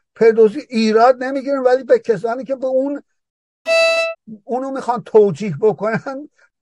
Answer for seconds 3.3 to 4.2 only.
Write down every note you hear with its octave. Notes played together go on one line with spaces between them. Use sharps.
E5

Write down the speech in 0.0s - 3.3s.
فردوسی ایراد نمی‌گیرن ولی به کسانی که به اون